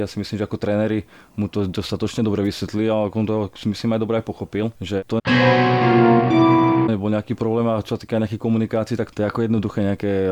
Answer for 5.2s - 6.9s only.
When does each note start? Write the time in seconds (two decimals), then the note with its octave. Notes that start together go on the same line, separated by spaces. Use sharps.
5.27 C2 B2 F#3 B3 C5 G#5 B5
5.81 A#3 F4
6.30 E4 D6